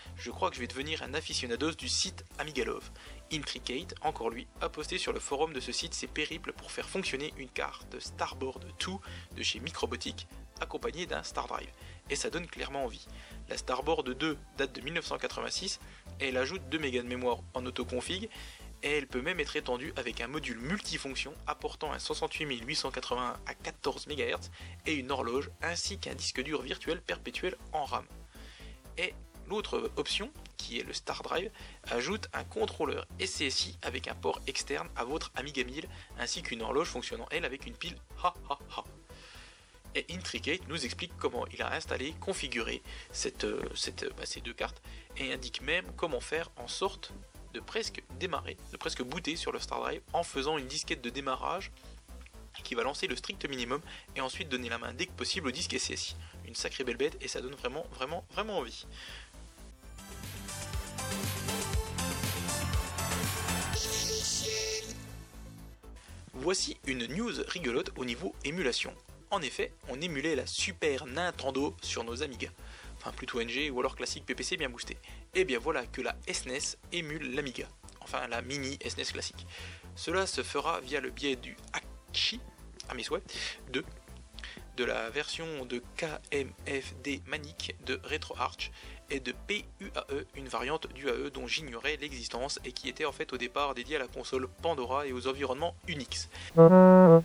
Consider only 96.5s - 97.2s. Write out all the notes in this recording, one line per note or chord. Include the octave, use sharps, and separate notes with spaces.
E3
F#3
E3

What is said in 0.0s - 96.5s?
Je crois que je vais devenir un aficionados du site Amigalove. Intricate, encore lui, a posté sur le forum de ce site ses périples pour faire fonctionner une carte Starboard 2 de chez Microbotic accompagnée d'un Star Drive. Et ça donne clairement envie. La Starboard 2 date de 1986 et elle ajoute 2 mégas de mémoire en autoconfig et elle peut même être étendue avec un module multifonction apportant un 68881 à 14 MHz et une horloge ainsi qu'un disque dur virtuel perpétuel en RAM. Et l'autre option, qui est le Star Drive, ajoute un contrôleur SCSI avec un port externe à votre Amiga 1000 ainsi qu'une horloge fonctionnant elle avec une pile ha ha ha. Et Intricate nous explique comment il a installé, configuré cette, euh, bah, ces deux cartes et indique même comment faire en sorte de presque démarrer, de presque booter sur le Star Drive en faisant une disquette de démarrage qui va lancer le strict minimum et ensuite donner la main dès que possible au disque SCSI. Une sacrée belle bête et ça donne vraiment, vraiment, vraiment envie. Voici une news rigolote au niveau émulation. En effet, on émulait la Super Nintendo sur nos Amiga plutôt NG ou alors classique PPC bien boosté. Et eh bien voilà que la SNES e émule l'Amiga, enfin la mini SNES e classique. Cela se fera via le biais du Hachi, à mes souhaits, de, de la version de KMFD Manic de RetroArch et de PUAE, une variante du AE dont j'ignorais l'existence et qui était en fait au départ dédiée à la console Pandora et aux environnements Unix.